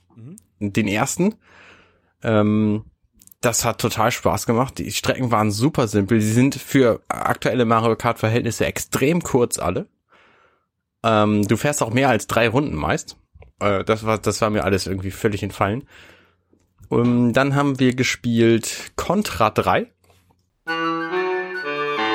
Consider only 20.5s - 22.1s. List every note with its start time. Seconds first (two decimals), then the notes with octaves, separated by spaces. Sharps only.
20.68 E3 F#6
20.84 E6
21.00 G6
21.11 F#3
21.16 A6
21.32 A6
21.54 F#6
21.65 D3
21.76 D6
21.86 D6
21.97 A2 C6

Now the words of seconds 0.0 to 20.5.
Den ersten. Ähm, das hat total Spaß gemacht. Die Strecken waren super simpel. Sie sind für aktuelle Mario Kart Verhältnisse extrem kurz alle. Ähm, du fährst auch mehr als drei Runden meist. Äh, das war, das war mir alles irgendwie völlig entfallen. Um, dann haben wir gespielt Contra 3.